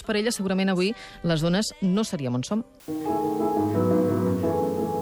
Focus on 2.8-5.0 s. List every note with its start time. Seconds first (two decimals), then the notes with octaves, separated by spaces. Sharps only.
2.88 D#3
3.05 A3 E4 G#4
3.23 D#3
3.39 A3 E4 G#4
3.56 G#2
3.74 F#3 B3 E4
3.91 G#2
4.08 F#3 B3 E4
4.25 F#2
4.43 E3 A3 E4 G#4
4.60 F#2
4.77 E3 A3 E4 G#4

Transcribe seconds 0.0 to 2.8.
per ella, segurament avui les dones no seríem on som.